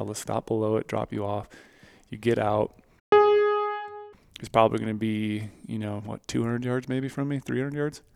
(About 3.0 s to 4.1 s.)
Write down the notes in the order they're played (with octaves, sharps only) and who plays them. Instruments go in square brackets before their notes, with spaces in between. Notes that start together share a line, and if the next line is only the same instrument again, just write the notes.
[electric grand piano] G#4